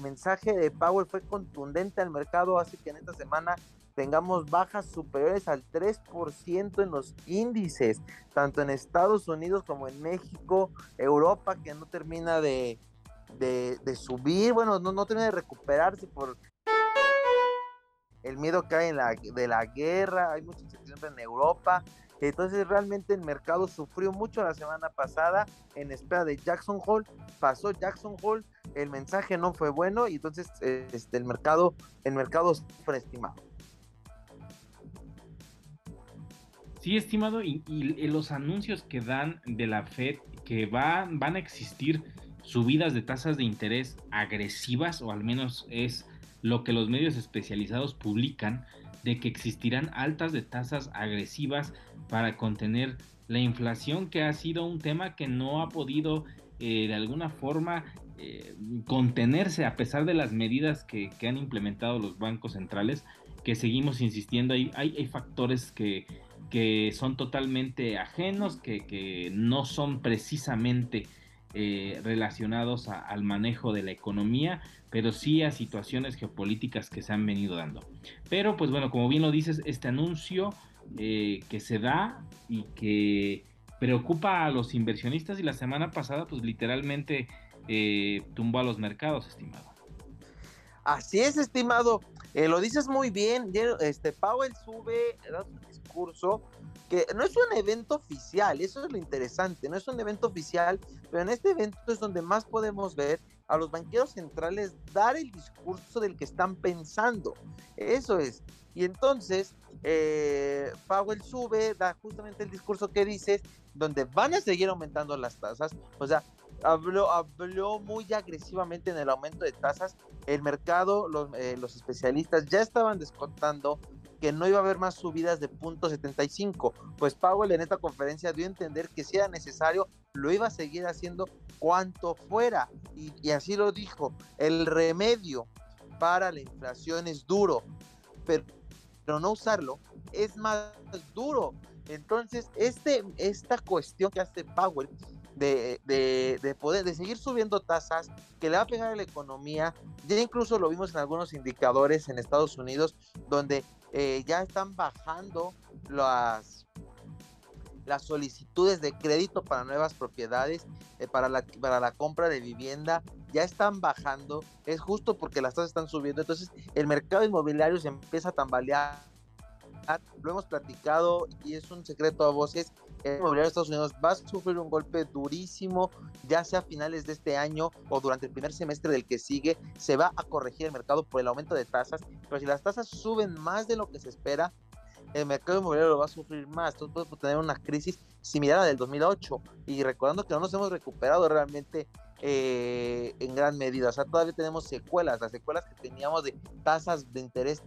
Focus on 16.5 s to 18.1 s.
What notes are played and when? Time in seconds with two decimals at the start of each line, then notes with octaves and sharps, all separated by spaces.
16.67 A4
16.95 C#5
17.24 B4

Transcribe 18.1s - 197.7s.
el miedo que hay en la, de la guerra, hay mucha incertidumbre en Europa, entonces realmente el mercado sufrió mucho la semana pasada en espera de Jackson Hole. Pasó Jackson Hole, el mensaje no fue bueno y entonces este, el mercado, el mercado fue estimado. Sí, estimado, y, los anuncios que dan de la Fed que van, van a existir subidas de tasas de interés agresivas, o al menos es lo que los medios especializados publican, de que existirán altas de tasas agresivas para contener la inflación, que ha sido un tema que no ha podido eh, de alguna forma eh, contenerse a pesar de las medidas que, han implementado los bancos centrales, que seguimos insistiendo, hay, hay, factores que, que, son totalmente ajenos, que, que no son precisamente eh, relacionados al manejo de la economía, pero sí a situaciones geopolíticas que se han venido dando. Pero pues bueno, como bien lo dices, este anuncio eh, que se da y que preocupa a los inversionistas y la semana pasada pues literalmente eh, tumbó a los mercados, estimado. Así es, estimado. Lo dices muy bien. Este Powell sube, da su discurso que no es un evento oficial, eso es lo interesante, no es un evento oficial, pero en este evento es donde más podemos ver a los banqueros centrales dar el discurso del que están pensando. Eso es. Y entonces, eh, Powell sube, da justamente el discurso que dices, donde van a seguir aumentando las tasas. O sea, habló, habló muy agresivamente en el aumento de tasas. El mercado, los, eh, los especialistas ya estaban descontando que no iba a haber más subidas de punto 75. Pues Powell en esta conferencia dio a entender que si era necesario, lo iba a seguir haciendo cuanto fuera. Y, así lo dijo. El remedio para la inflación es duro, pero, pero no usarlo es más duro. Entonces, este, esta cuestión que hace Powell de, poder, de seguir subiendo tasas, que le va a pegar a la economía. Ya incluso lo vimos en algunos indicadores en Estados Unidos, donde eh, ya están bajando las, las solicitudes de crédito para nuevas propiedades, eh, para, la, para la compra de vivienda, ya están bajando. Es justo porque las tasas están subiendo. Entonces, el mercado inmobiliario se empieza a tambalear lo hemos platicado y es un secreto a voces, el inmobiliario de Estados Unidos va a sufrir un golpe durísimo, ya sea a finales de este año o durante el primer semestre del que sigue, se va a corregir el mercado por el aumento de tasas, pero si las tasas suben más de lo que se espera, el mercado inmobiliario lo va a sufrir más. Entonces podemos tener una crisis similar a la del 2008. Y recordando que no nos hemos recuperado realmente eh, en gran medida. O sea, todavía tenemos secuelas, las secuelas que teníamos de tasas de interés